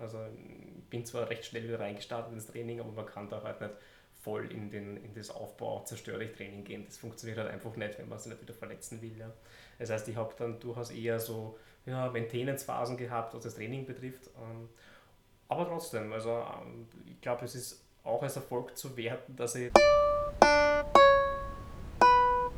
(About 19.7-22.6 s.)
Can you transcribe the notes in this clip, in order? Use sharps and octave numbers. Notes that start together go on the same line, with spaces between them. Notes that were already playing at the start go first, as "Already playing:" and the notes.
D5
D4
C#5
B4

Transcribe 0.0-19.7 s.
Also ich bin zwar recht schnell wieder reingestartet ins Training, aber man kann da halt nicht voll in, den, in das Aufbau, zerstöre ich Training gehen. Das funktioniert halt einfach nicht, wenn man sich nicht wieder verletzen will. Ja. Das heißt, ich habe dann durchaus eher so ja, Maintenance-Phasen gehabt, was das Training betrifft. Ähm, aber trotzdem, also ähm, ich glaube, es ist auch als Erfolg zu werten, dass ich